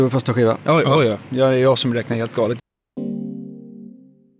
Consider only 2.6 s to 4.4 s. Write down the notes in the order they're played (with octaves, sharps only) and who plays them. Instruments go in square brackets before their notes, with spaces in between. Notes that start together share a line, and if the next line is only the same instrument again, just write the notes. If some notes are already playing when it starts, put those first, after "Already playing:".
[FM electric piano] D3 G3 A#3 C4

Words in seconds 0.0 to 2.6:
vi vår första skiva. Oj, oj, oj. Jag är jag som räknar helt galet.